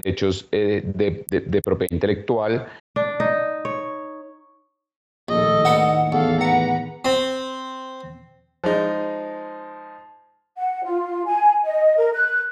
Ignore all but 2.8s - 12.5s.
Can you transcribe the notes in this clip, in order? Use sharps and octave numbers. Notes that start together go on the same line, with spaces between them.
D4
D#4
C#5
A#1 D#2 A2 D#3 A4 D#5
D4 D#4 B4 F#5
E2 A4 F5
B4 F#5 A#5
C4
F3 G#3 D#4
F#5
F4
G#5
D#5
A#4
F#6